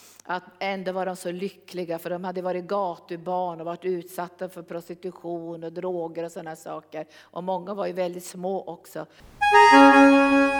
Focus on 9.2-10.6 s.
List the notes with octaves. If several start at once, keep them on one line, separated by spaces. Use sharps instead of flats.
G#5
G#4 A#5
C#4 G#5
C#4 G#5
C#4
C#4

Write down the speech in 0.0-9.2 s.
att ändå var de så lyckliga för de hade varit gatubarn och varit utsatta för prostitution och droger och sådana saker. Och många var ju väldigt små också.